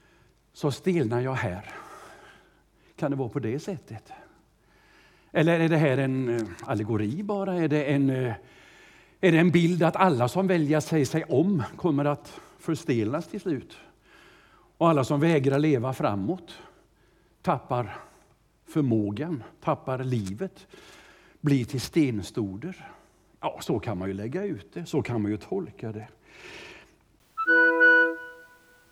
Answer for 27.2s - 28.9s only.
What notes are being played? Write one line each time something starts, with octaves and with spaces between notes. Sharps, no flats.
E6
E4 B4 F#6
F#6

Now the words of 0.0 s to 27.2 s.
så stelnar jag här. Kan det vara på det sättet? Eller är det här en eh, allegori bara? Är det en, eh, är det en bild att alla som väljer att säga sig om kommer att förstelnas till slut? Och alla som vägrar leva framåt tappar förmågan, tappar livet, bli till stenstoder. Ja, så kan man ju lägga ut det, så kan man ju tolka det.